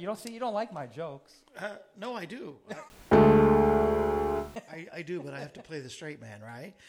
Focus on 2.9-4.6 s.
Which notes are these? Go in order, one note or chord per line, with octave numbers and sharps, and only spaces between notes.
D2 G#3 A3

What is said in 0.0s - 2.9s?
You don't see, you don't like my jokes. Uh, no, I do. I,